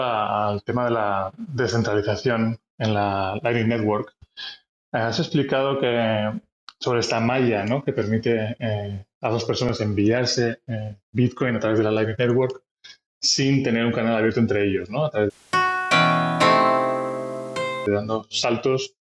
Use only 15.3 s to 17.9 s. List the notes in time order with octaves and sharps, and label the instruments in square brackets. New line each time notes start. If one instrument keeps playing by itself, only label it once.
[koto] F#4
B2 E3 B3 C#4 B4 G5
C3 A3 C4 D#4 E4
C5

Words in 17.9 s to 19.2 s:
de dando saltos